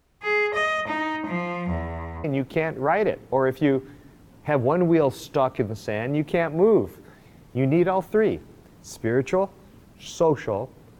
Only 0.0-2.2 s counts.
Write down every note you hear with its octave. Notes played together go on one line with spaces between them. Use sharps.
G#4
D#5
D#4
F3
E2